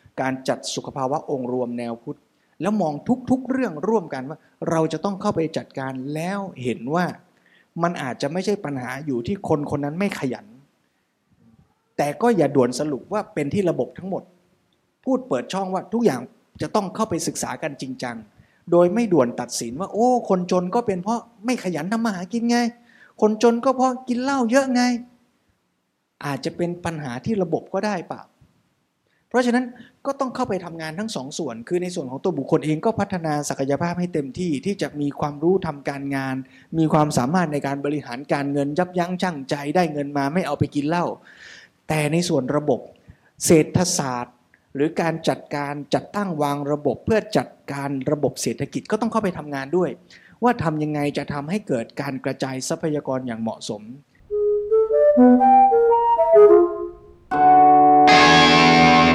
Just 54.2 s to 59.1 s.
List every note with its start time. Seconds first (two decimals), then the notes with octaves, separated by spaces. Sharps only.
54.31 G#4
54.70 A4
54.92 D5
55.17 B3
55.39 G5
55.71 A#4
55.90 A#5
56.18 E5
56.34 G#4
56.49 F4
57.31 D3 F#4
58.09 E2 G#4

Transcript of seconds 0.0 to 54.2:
การจัดสุขภาวะองค์รวมแนวพุทธแล้วมองทุกๆเรื่องร่วมกันว่าเราจะต้องเข้าไปจัดการแล้วเห็นว่ามันอาจจะไม่ใช่ปัญหาอยู่ที่คนคนนั้นไม่ขยันแต่ก็อย่าด่วนสรุปว่าเป็นที่ระบบทั้งหมดพูดเปิดช่องว่าทุกอย่างจะต้องเข้าไปศึกษากันจริงจังโดยไม่ด่วนตัดสินว่า โอ้ คนจนก็เป็นเพราะไม่ขยันทำมาหากินไงคนจนก็เพราะกินเหล้าเยอะไงอาจจะเป็นปัญหาที่ระบบก็ได้ปล่าเพราะฉะนั้นก็ต้องเข้าไปทำงานทั้งสองส่วน คือในส่วนของตัวบุคคลเองก็พัฒนาศักยภาพให้เต็มที่ที่จะมีความรู้ทำการงานมีความสามารถในการบริหารการเงินยับยั้งชั่งใจได้เงินมาไม่เอาไปกินเหล้าแต่ในส่วนระบบเศรษฐศาสตร์หรือการจัดการจัดตั้งวางระบบเพื่อจัดการระบบเศรษฐกิจก็ต้องเข้าไปทำงานด้วยว่าทำยังไงจะทำให้เกิดการกระจายทรัพยากรอย่างเหมาะสม